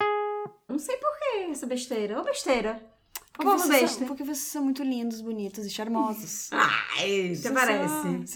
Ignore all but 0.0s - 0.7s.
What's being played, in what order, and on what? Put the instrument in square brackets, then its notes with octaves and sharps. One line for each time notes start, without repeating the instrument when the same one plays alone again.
[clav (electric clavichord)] G#4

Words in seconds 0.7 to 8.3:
Não sei por que essa besteira. Ô besteira. Ô Porque povo vocês, besta. são, porque vocês são muito lindos, bonitos e charmosos. Ai, Isso você parece.